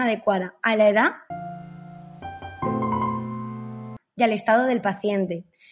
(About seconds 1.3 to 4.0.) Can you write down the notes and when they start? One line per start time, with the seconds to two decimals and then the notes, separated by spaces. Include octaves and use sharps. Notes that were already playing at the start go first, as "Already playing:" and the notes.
Already playing: D3 F3 F5
2.22 G5
2.42 G5
2.62 B2 A3 C4 C6
2.82 C6
2.92 B5
3.01 C6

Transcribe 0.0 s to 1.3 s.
adecuada a la edad